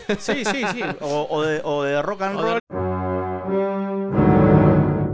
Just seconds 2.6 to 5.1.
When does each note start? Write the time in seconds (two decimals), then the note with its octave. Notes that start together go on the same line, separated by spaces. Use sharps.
2.73 F#2
3.49 G3
4.12 G1 C#2 A2 D3 D#3 F#3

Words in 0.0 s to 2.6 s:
Sí, sí, sí. O, o de, o de rock and O de roll.